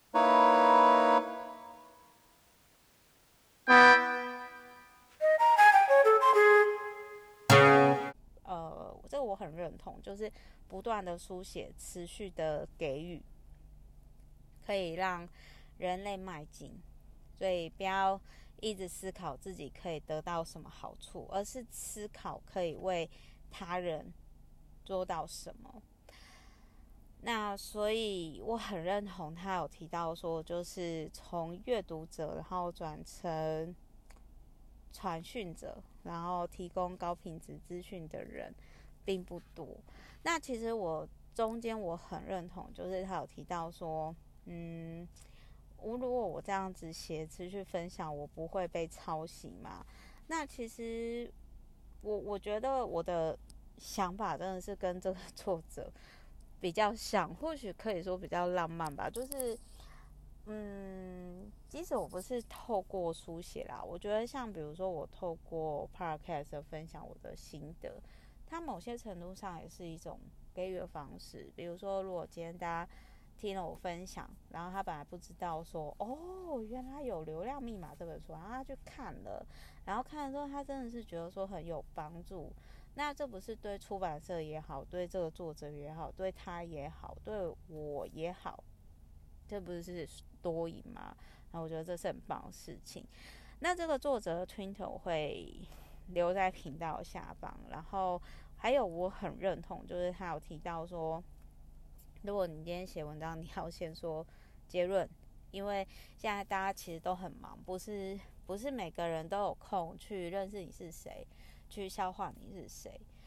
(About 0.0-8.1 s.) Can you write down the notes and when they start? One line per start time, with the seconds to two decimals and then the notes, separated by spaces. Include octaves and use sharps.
0.15 A#3 D#4 E4 B4 C#5
3.69 B3 E4 D5 G5
5.21 D#5
5.39 A#5
5.57 G#5
5.73 G5
5.89 C#5
6.05 A4
6.21 C6
6.35 G#4
7.50 C#3 B3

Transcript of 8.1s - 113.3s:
呃，这个我很认同，就是不断的书写，持续的给予，可以让人类迈进。所以不要一直思考自己可以得到什么好处，而是思考可以为他人做到什么。那所以我很认同他有提到说，就是从阅读者，然后转成。传讯者，然后提供高品质资讯的人并不多。那其实我中间我很认同，就是他有提到说，嗯，我如果我这样子写词去分享，我不会被抄袭嘛？那其实我我觉得我的想法真的是跟这个作者比较像，或许可以说比较浪漫吧。就是，嗯，即使我不是透过书写啦，我觉得像比如说我透过 Podcast 分享我的心得，它某些程度上也是一种给予的方式。比如说，如果今天大家。听了我分享，然后他本来不知道说哦，原来有《流量密码》这本书，然后他去看了，然后看了之后，他真的是觉得说很有帮助。那这不是对出版社也好，对这个作者也好，对他也好，对我也好，这不是多赢吗？那我觉得这是很棒的事情。那这个作者的 Twitter 我会 留在频道下方，然后还有我很认同，就是他有提到说。如果你今天写文章，你要先说结论，因为现在大家其实都很忙，不是不是每个人都有空去认识你是谁，去消化你是谁。